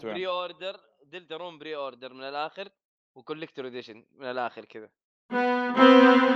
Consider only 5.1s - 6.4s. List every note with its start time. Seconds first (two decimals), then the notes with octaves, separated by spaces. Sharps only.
5.33 B3
5.77 B3 C4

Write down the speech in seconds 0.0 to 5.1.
بري اوردر دلترون بري اوردر من الآخر وكوليكتور اديشن من الآخر كذا